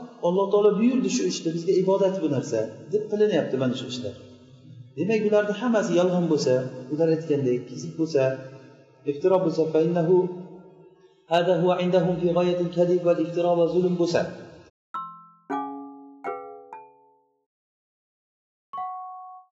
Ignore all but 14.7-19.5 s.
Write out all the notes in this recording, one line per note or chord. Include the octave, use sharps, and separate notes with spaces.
C6 E6
C#4 G#4 F5 F#5 G#5 D6
G#4 B4 F5 G5
A5
F#5 C#6